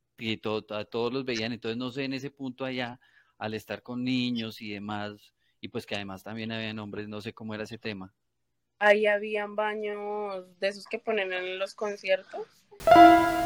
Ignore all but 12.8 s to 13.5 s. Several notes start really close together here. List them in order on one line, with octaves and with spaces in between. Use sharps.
E5 F5 E4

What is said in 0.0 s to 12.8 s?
Y todo, a todos los veían. Entonces, no sé, en ese punto allá, al estar con niños y demás, y pues que además también habían hombres, no sé cómo era ese tema. Ahí habían baños de esos que ponen en los conciertos